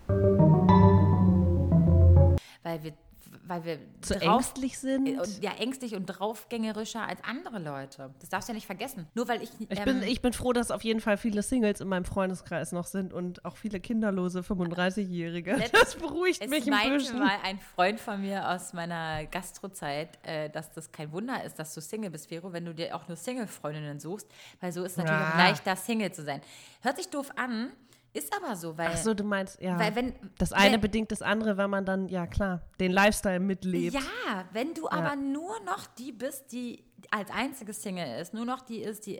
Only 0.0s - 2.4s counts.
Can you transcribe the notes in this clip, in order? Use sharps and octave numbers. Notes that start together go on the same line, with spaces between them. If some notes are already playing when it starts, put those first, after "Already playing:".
G2
G2
D#3
F#3
G2 A5 B5
G2
D#3
F#3
F2
F2
C#3
E3
F2
F2
C#3